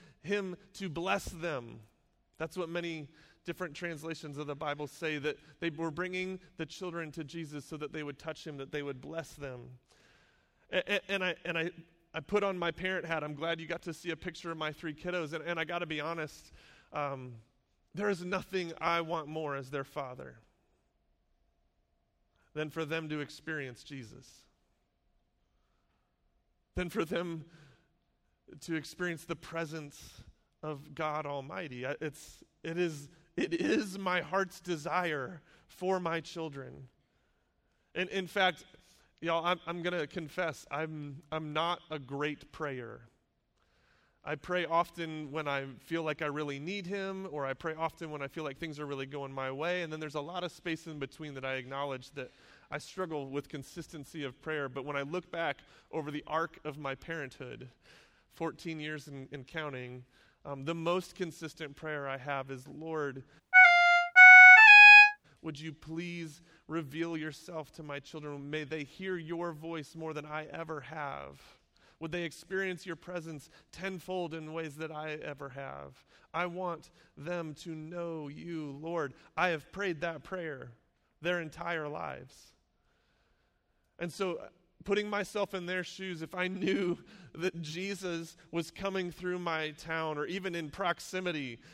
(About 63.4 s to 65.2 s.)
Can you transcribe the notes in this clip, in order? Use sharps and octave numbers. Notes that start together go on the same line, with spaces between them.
F#5
F5
F#5
A5
G#5